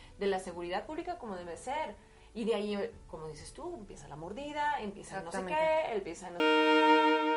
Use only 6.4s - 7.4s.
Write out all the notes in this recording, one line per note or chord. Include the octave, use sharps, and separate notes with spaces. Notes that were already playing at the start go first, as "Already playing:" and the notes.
Already playing: D#4 A#4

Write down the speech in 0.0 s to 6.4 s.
de la seguridad pública como debe ser. Y de ahí, como dices tú, empieza la mordida, empieza no sé qué, empieza no